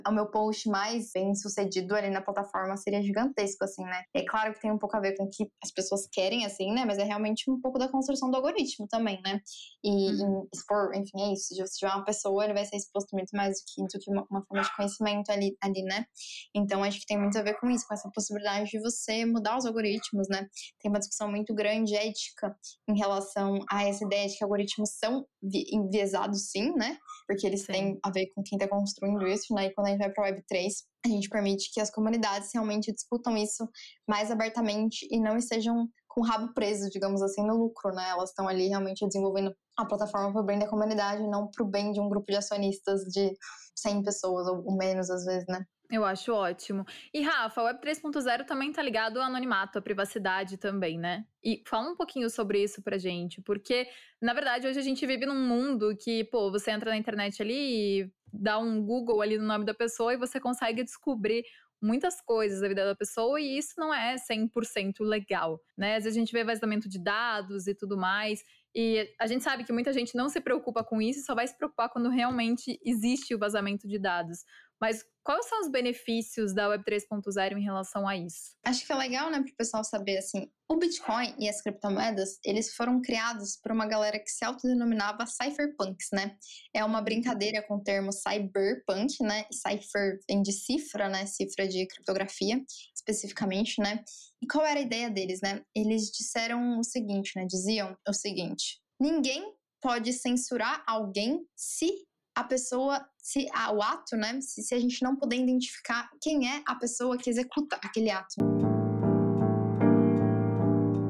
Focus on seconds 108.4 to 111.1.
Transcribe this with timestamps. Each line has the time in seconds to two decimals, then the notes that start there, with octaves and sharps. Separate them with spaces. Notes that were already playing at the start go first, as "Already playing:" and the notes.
Already playing: A2 E3 G3 A#3 D4
108.63 A2
109.03 E3 G3 A#3 D4
109.41 A2
109.80 E3 G3 A#3 D4
110.20 A2
110.59 E3 G3 A#3 D4